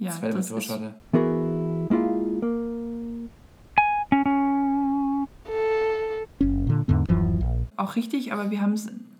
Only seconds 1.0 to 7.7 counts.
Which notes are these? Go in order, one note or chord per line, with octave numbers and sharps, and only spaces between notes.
E3 B3 E4 F#4 G#4 A#4
G#3 A#3 E4 F4 G#4
A#3
G#5
C#4
C#4
A4
F#1 C#4
A#2 D3
E2 G#2 D3 B3
D1 F#2 E3 F3
A#1